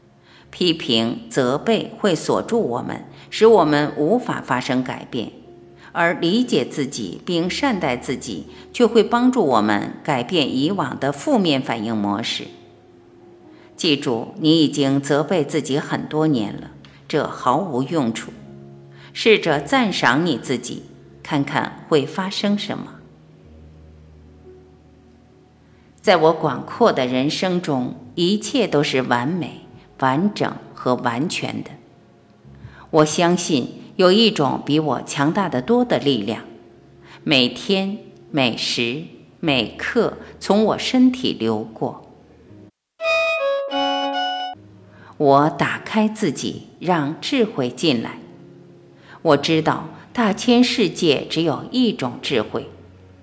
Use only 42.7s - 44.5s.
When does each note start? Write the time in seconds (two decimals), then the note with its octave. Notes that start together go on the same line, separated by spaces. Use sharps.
43.01 E5 D#6
43.40 C#5
43.70 C#4 F#5
44.14 F#5